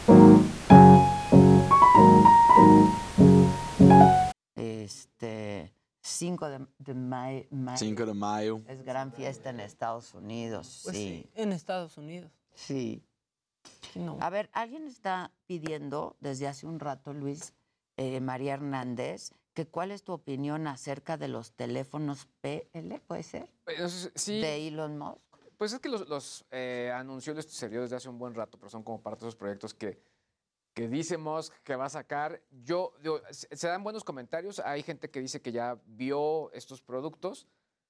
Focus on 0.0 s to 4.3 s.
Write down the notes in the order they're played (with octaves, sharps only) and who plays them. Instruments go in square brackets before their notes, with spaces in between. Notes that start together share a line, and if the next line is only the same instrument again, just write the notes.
[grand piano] G#2 D#3 F#3 A#3
F#2 C#3 F#3 G#5
F#2 C#3 F#3
C#6
B5
G#2 D#3 F#3 A#3 A#5
A#5
B5
G#2 D#3 F#3 A#3 A#5
F#2 C#3 F#3
F#2 C#3 F#3
G#5
F#5